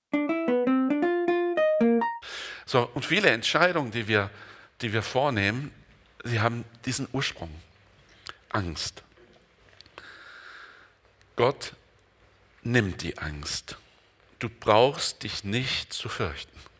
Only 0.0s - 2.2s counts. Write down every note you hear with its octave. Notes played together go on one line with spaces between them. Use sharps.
D4
E4
B3
C4
D4
F4
F4
D#5
A#3
A#5